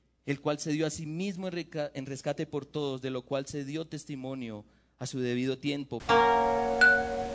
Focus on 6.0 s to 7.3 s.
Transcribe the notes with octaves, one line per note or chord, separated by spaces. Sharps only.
A#3 C#4 A#4 C#5 F#5
F#6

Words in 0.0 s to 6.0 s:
el cual se dio a sí mismo en rescate por todos, de lo cual se dio testimonio a su debido tiempo.